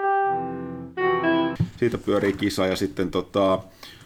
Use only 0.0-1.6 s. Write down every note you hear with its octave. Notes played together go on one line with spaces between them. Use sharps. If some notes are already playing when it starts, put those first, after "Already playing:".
Already playing: G4
F2 C3 E3
F2 C3 E3 F#4
E4